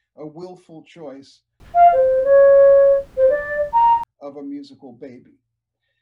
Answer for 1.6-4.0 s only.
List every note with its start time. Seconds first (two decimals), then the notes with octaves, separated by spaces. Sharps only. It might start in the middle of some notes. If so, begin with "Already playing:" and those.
1.75 F5
1.93 C5
2.24 C#5
3.17 C5
3.30 D5
3.74 A#5